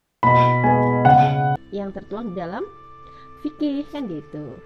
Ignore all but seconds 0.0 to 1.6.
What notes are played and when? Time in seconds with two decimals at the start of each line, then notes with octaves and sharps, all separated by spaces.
0.23 B2 B5
0.64 G#3 B3 G#5
1.05 C#3 F#5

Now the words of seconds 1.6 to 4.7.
yang tertuang di dalam fikih kan gitu.